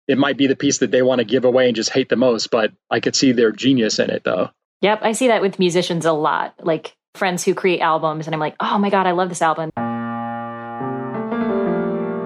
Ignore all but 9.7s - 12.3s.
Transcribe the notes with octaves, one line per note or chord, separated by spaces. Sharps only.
A#2
C3
A3
A#3
A3
G3
F3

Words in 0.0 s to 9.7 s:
it might be the piece that they want to give away and just hate the most, but I could see their genius in it though. Yep, I see that with musicians a lot. Like friends who create albums and I'm like, "Oh my god, I love this album."